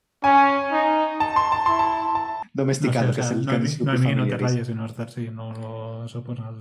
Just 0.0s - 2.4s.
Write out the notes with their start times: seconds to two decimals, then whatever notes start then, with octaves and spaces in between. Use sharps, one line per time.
0.24 C#4 G#5
0.72 D#4
1.20 A5
1.36 C6
1.52 A5
1.66 E4 C6
1.79 A5
2.15 A5